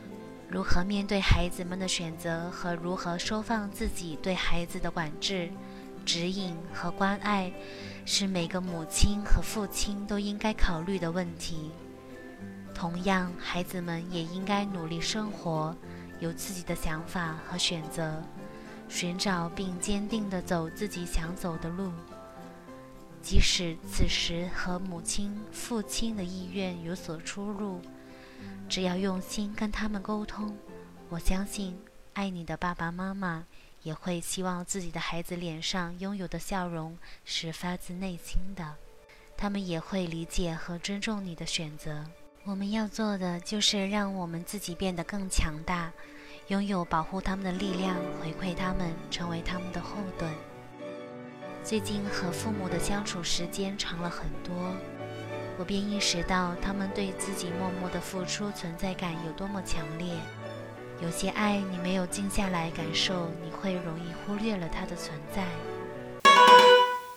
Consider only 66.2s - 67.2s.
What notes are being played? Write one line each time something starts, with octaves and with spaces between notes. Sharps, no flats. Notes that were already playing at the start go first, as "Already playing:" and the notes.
C#5
B4
B4
B4